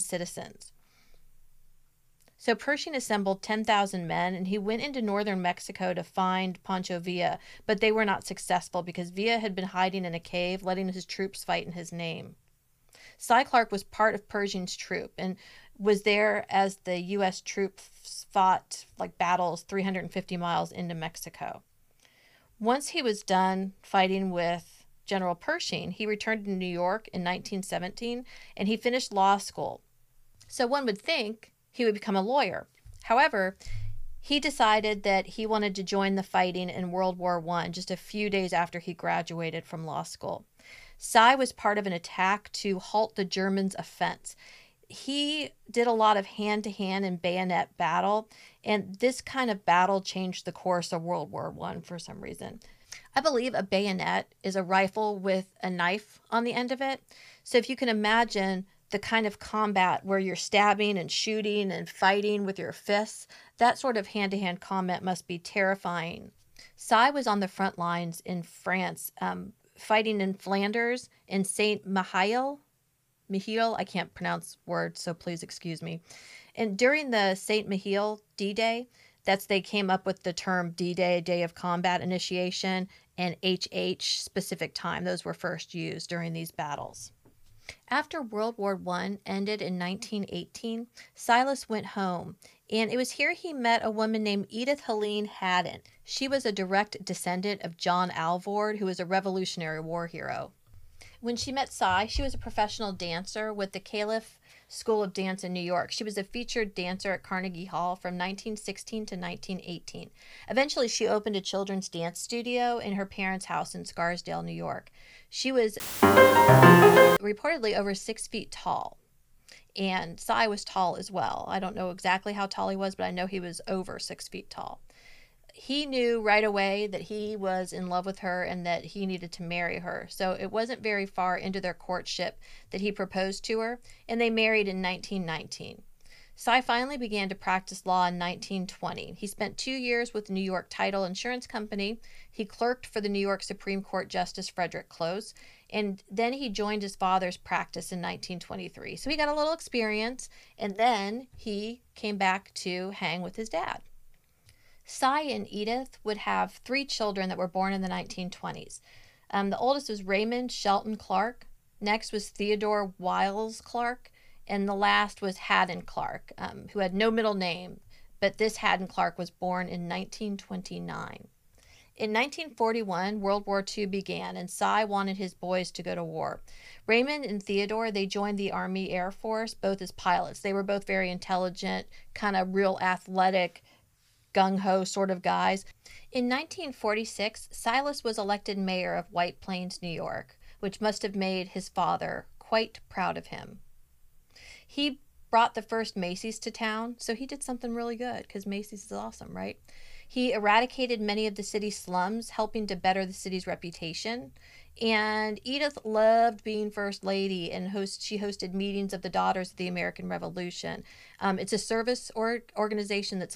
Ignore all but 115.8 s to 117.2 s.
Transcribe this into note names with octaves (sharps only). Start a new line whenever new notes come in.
G2
C5
A#5
C2
F3
G#4
C5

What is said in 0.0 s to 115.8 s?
citizens. So Pershing assembled 10,000 men and he went into northern Mexico to find Pancho Villa, but they were not successful because Villa had been hiding in a cave, letting his troops fight in his name. Cy Clark was part of Pershing's troop and was there as the U.S. troops fought like battles 350 miles into Mexico. Once he was done fighting with General Pershing, he returned to New York in 1917 and he finished law school. So one would think he would become a lawyer. However, he decided that he wanted to join the fighting in World War I just a few days after he graduated from law school. Cy was part of an attack to halt the Germans' offense. He did a lot of hand to hand and bayonet battle, and this kind of battle changed the course of World War One for some reason. I believe a bayonet is a rifle with a knife on the end of it. So if you can imagine the kind of combat where you're stabbing and shooting and fighting with your fists, that sort of hand to hand combat must be terrifying. Cy was on the front lines in France um, fighting in Flanders in Saint Mihiel. Mihiel, I can't pronounce words, so please excuse me. And during the Saint Mihiel D Day, that's they came up with the term D Day, Day of Combat Initiation, and HH, specific time. Those were first used during these battles. After World War I ended in 1918, Silas went home, and it was here he met a woman named Edith Helene Haddon. She was a direct descendant of John Alvord, who was a Revolutionary War hero. When she met Cy, she was a professional dancer with the Chalif School of Dance in New York. She was a featured dancer at Carnegie Hall from 1916 to 1918. Eventually, she opened a children's dance studio in her parents' house in Scarsdale, New York. She was